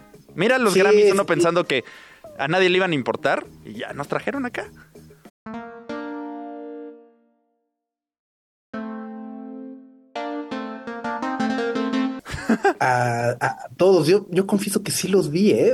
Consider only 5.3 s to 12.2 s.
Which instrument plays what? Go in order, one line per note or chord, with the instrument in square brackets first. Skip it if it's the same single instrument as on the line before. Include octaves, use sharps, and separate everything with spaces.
[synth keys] A3
A#3
A#3 D4
A3 C4
A#3 D4
A3 C4
A#3
A#3 D4
C4 D#4
A3 C4
C4
A#3
A3 C4
A3 C4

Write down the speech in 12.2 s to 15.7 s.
A, a todos. Yo, yo confieso que sí los vi, ¿eh?